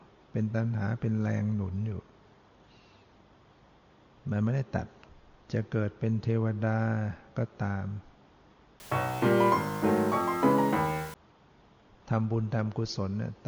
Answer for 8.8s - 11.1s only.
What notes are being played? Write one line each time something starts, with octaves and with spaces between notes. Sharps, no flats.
B1 C#6
A#2 G3
B5
G#1 C6
G#2 D#3 F#3 A3
F2 C#6
C6
C#3 E3 G#3 B5
A#5
D#2 B5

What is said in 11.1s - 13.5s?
ทำบุญทำกุศลเนี่ย